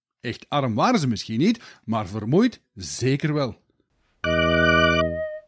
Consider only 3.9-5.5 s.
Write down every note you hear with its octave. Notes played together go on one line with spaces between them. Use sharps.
E2 D#5 D6 F#6